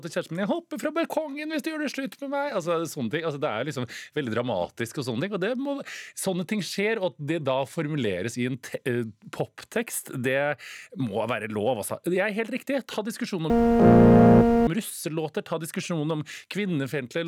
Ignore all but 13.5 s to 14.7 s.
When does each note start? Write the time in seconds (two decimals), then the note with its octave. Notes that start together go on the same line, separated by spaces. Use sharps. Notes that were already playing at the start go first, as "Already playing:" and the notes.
Already playing: A#3
13.80 A#2 F3 G#3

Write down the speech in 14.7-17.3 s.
om russelåter, ta diskusjonen om kvinnefiendtlige